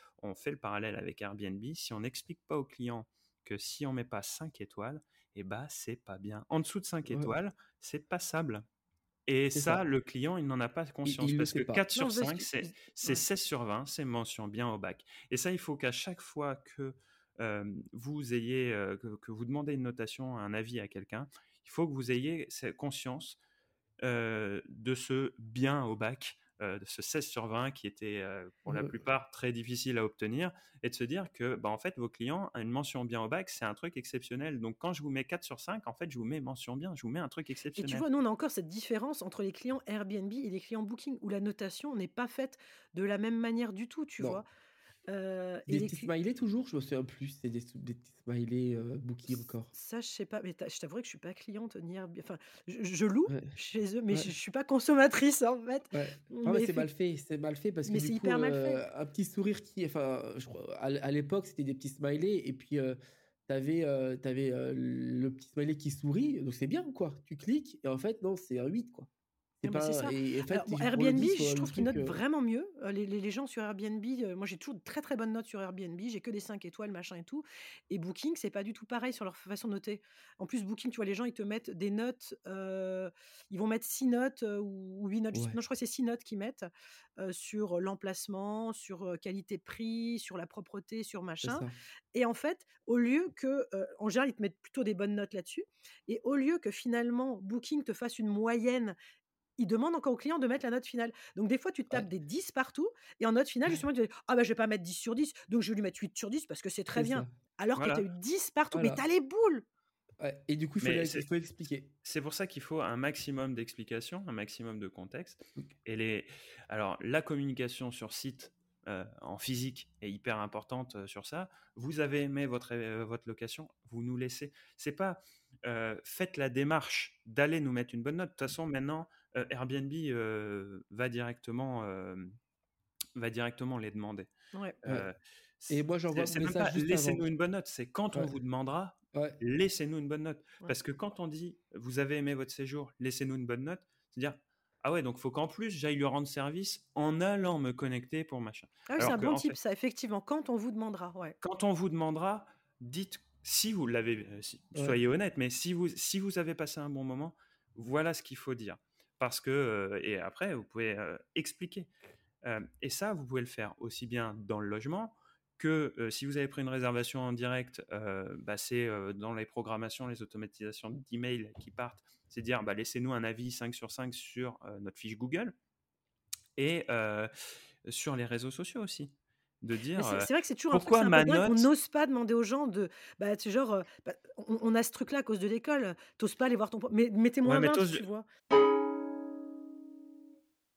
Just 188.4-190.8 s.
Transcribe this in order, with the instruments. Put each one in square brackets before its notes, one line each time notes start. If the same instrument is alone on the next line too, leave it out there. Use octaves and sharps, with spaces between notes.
[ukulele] C#4 D#4 G#4 B5